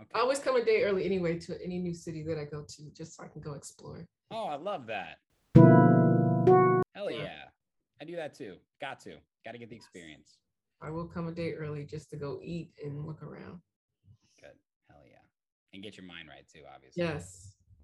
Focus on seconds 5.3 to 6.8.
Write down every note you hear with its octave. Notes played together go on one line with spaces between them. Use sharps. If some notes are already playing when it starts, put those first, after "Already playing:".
B2 D3 F3 A#3 E4 B4
F#4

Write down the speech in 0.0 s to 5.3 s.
I always come a day early anyway to any new city that I go to, just so I can go explore. Oh, I love that.